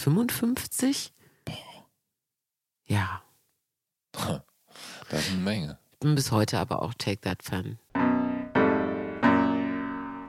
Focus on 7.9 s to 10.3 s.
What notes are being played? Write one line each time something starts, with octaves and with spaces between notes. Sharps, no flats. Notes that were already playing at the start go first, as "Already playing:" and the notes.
F#2 B2
F2 G#2 G3 A3
F#2 A#2